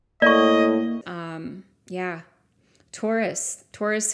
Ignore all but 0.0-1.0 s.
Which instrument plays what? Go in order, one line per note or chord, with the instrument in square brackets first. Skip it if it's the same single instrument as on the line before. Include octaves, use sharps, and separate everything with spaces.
[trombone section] A2 [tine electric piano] A#3 [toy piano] D5 C#6 [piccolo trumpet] D#5